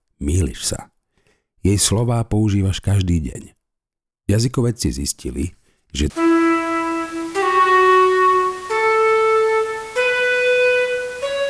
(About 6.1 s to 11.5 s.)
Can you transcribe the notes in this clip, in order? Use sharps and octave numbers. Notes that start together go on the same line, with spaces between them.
E4
G4
F#4
A4
B4
C#5